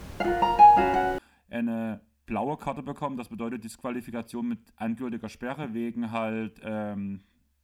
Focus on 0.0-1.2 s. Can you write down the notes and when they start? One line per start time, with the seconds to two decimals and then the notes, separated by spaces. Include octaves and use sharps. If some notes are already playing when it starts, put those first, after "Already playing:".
0.20 F5
0.24 F4 A#4 F#5
0.42 A#5
0.59 G#5
0.76 C#4 F#4 B4 F5
0.94 F#5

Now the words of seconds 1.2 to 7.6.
eine blaue Karte bekommen. Das bedeutet Disqualifikation mit endgültiger Sperre wegen halt, ähm,